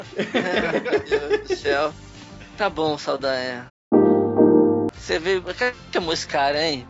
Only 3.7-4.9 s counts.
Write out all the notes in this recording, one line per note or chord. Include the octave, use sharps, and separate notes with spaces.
G#2 F3 A#3 D#4 G4
G#2 F3 A#3 D#4 G4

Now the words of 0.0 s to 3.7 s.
Meu Deus do céu. Tá bom, Saldanha.